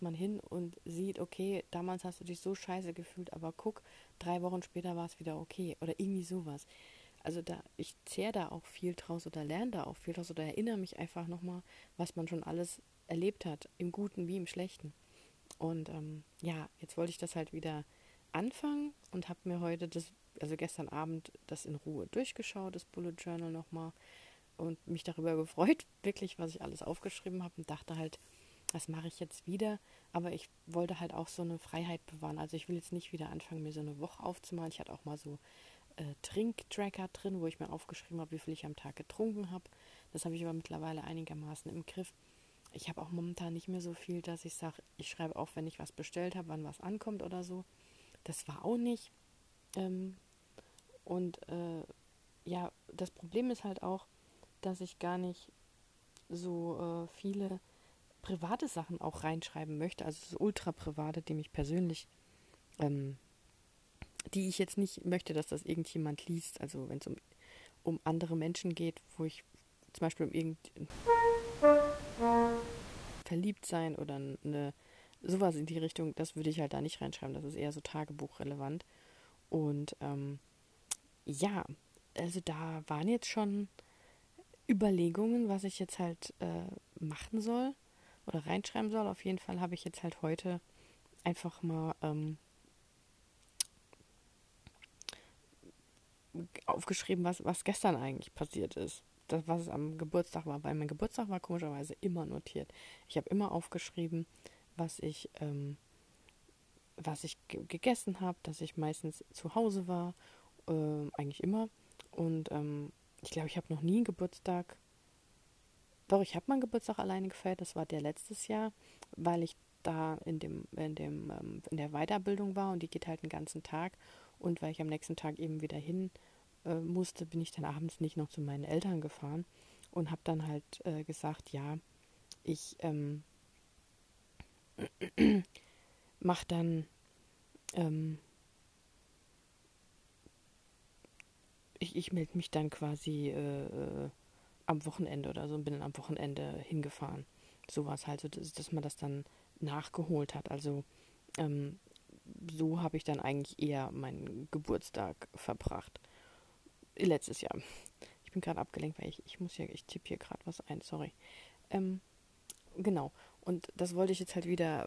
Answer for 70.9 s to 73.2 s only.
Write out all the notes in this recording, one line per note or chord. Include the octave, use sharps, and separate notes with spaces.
A#4
D4
A#3